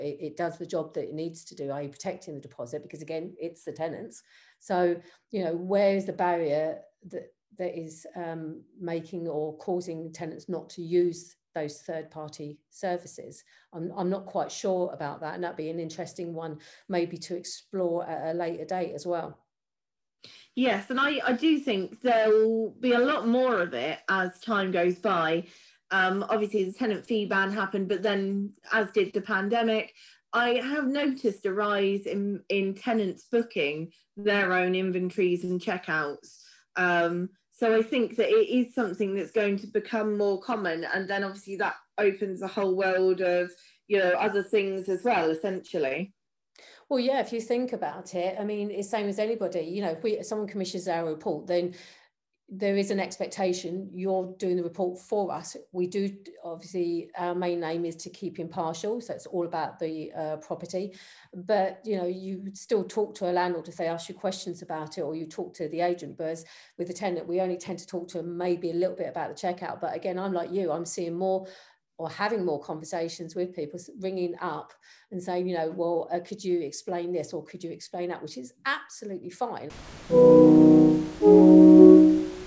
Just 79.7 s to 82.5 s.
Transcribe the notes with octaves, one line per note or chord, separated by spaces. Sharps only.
D#3 F#3 B3 D#4 B4
F#3 D#4 G#4
F#4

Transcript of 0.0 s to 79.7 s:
It, it, does the job that it needs to do i.e protecting the deposit because again it's the tenants. So you know where is the barrier that that is um, making or causing tenants not to use those third party services? I'm, I'm not quite sure about that and that'd be an interesting one maybe to explore at a later date as well Yes, and I, I do think there'll be a lot more of it as time goes by. Um, obviously, the tenant fee ban happened, but then, as did the pandemic, I have noticed a rise in, in tenants booking their own inventories and checkouts. Um, so I think that it is something that's going to become more common, and then obviously that opens a whole world of you know other things as well, essentially. Well, yeah, if you think about it, I mean, it's same as anybody. You know, if we if someone commissions our report, then there is an expectation you're doing the report for us. We do obviously our main aim is to keep impartial, so it's all about the uh, property. But you know, you still talk to a landlord if they ask you questions about it, or you talk to the agent. But with the tenant, we only tend to talk to maybe a little bit about the checkout. But again, I'm like you, I'm seeing more or having more conversations with people, ringing up and saying, you know, well, uh, could you explain this or could you explain that, which is absolutely fine.